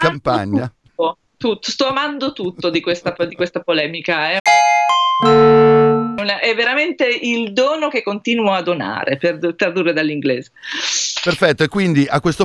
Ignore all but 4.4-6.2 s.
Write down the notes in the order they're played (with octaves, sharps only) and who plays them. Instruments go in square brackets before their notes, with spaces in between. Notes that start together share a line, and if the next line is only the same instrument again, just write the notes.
[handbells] F5 G#5 C7
C6
[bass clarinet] D3 [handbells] A#3 E6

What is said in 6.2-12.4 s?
una, è, veramente il dono che continuo a donare per tradurre dall'inglese. Perfetto, e quindi a questo